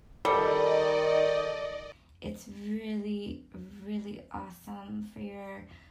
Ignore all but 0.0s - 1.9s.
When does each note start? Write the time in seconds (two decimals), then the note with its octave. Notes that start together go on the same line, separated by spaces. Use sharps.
0.25 D#3 G3 A4 D5 D#5 G5